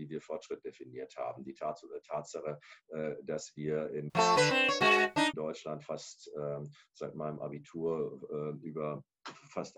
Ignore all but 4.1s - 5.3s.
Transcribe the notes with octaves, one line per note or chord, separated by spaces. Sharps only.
F3 A3 A4
D3 B4
C4
C#5
G#3 F#4
D4 D#4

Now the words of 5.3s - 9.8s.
Deutschland fast ähm, seit meinem Abitur über fast